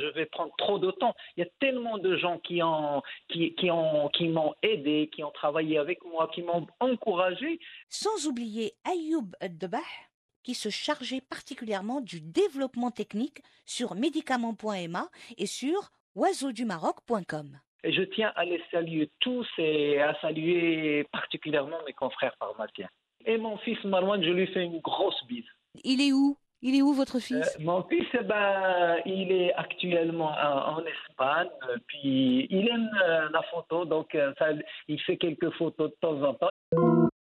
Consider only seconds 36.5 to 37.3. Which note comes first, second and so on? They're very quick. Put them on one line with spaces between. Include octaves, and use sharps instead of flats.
E3 F4 A#3 E4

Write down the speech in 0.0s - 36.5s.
je vais prendre trop de temps. Il y a tellement de gens qui ont, qui ont, qui m'ont aidé, qui ont travaillé avec moi, qui m'ont encouragé. Sans oublier Ayoub Debah, qui se chargeait particulièrement du développement technique sur médicaments.ma et sur oiseaudumaroc.com. Et je tiens à les saluer tous et à saluer particulièrement mes confrères pharmaciens. Et mon fils Marwan, je lui fais une grosse bise. Il est où? Il est où votre Euh, fils mon fils, eh ben, il est actuellement en, en Espagne, euh, puis il aime euh, la photo, donc euh, ça, il fait quelques photos de temps en temps,